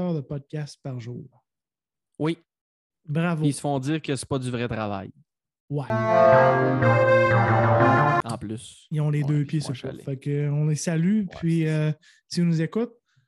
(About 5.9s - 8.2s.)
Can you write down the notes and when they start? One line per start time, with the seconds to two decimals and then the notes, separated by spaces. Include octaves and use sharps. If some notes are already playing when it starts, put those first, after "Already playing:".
Already playing: A#2 A3
6.07 F3
6.32 C3 A#3
6.57 D#3
6.82 A#2 C5
7.07 C5
7.31 A#2 G3
7.48 A2
7.55 A#2
7.63 A2
7.80 C3 F4
7.97 D3
8.05 F4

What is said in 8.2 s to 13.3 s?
en plus. Ils ont les Ouais, deux pieds sur le. Fait que, on les salue. Ouais, puis, euh, s'ils nous écoutent,